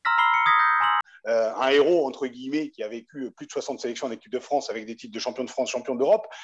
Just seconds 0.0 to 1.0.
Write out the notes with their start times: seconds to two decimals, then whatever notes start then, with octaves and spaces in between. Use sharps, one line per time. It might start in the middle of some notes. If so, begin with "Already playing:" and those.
0.05 A#5 C6 E6 F6 A#6 B6
0.18 A#5 B5 E6 C7 G7
0.34 C#7
0.46 D#6 G#6 A#6 B6
0.59 G6 A#6
0.80 G#5 A#5 C6 E6 F#7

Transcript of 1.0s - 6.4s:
euh, un héros, entre guillemets, qui a vécu plus de 60 sélections en équipe de France avec des titres de champion de France, champion d'Europe,